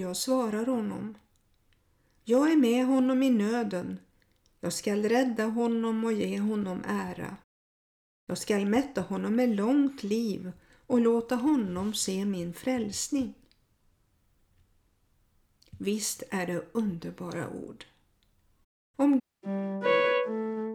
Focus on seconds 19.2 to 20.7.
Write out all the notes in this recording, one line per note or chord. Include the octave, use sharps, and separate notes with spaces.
G3
B4 C#5
A3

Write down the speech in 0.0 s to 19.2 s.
jag svarar honom. Jag är med honom i nöden. Jag skall rädda honom och ge honom ära. Jag skall mätta honom med långt liv och låta honom se min frälsning. Visst är det underbara ord. Om